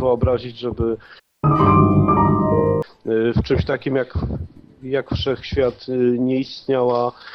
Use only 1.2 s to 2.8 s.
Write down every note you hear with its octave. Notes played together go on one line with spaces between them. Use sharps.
D#3 D#6
D6
G2 C6
D6
G#1
G#1
G2 D6
A#5
G#1 D6
G#1 D#5
A#4
C5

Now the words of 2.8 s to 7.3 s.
w czymś takim jak jak wszechświat y, nie istniała